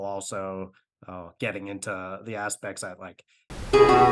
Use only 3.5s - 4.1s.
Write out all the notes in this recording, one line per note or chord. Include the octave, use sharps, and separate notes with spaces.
B2 G#4
B2 F#4